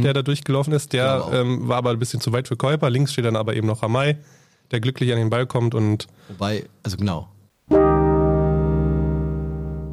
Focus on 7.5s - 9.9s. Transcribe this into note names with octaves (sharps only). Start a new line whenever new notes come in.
C#2 D#3 D#4 G4 D#5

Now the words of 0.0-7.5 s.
der da durchgelaufen ist. Der ähm, war aber ein bisschen zu weit für Käuper. Links steht dann aber eben noch Ramay, der glücklich an den Ball kommt und Wobei, also genau.